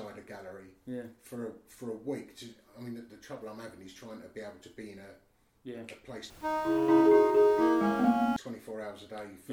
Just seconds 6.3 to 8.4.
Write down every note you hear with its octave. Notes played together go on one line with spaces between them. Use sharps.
D#4
C#3 E4
D#4 E4
G#4
D#4 F#4
D#4 G#4
A#3 E4
G#3 C#4
B3
A#3 C#4